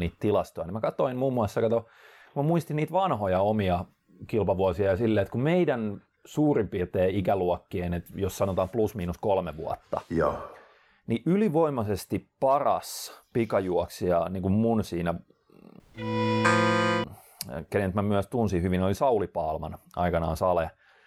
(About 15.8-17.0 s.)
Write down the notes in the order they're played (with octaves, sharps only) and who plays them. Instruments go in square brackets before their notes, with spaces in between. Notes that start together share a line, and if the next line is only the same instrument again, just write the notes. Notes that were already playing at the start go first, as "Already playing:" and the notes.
[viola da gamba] A2 B4
[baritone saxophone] F3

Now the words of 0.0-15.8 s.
niitä tilastoja. Niin mä katsoin muun muassa, kato, mä muistin niitä vanhoja omia kilpavuosia ja silleen, että kun meidän suurin piirtein ikäluokkien, että jos sanotaan plus miinus kolme vuotta, Joo, niin ylivoimaisesti paras pikajuoksija niin kuin mun siinä,